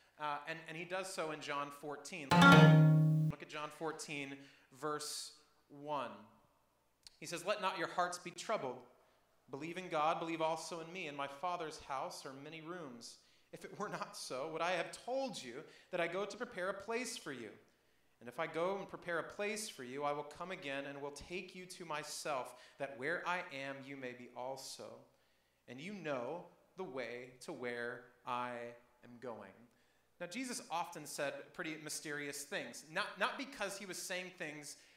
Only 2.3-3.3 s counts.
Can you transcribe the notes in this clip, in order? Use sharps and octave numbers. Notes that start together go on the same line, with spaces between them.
F3
C#4
D#3